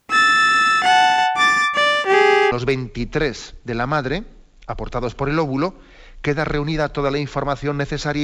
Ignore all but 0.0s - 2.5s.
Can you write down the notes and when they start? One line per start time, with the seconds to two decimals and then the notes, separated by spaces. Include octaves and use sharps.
0.10 E6 A6
0.84 F#5 A5
1.37 D6 A6
1.75 D5
2.07 G4 G#4